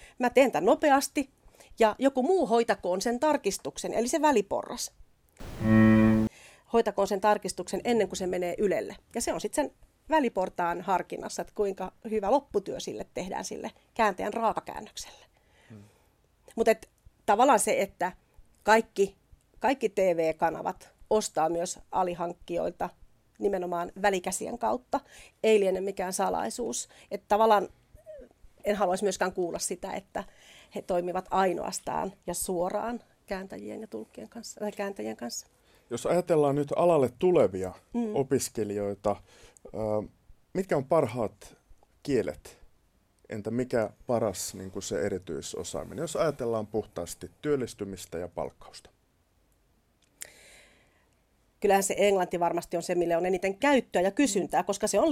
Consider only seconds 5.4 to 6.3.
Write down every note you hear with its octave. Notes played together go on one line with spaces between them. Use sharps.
A2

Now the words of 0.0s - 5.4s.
mä teen tämän nopeasti, ja joku muu hoitakoon sen tarkistuksen, eli se väliporras.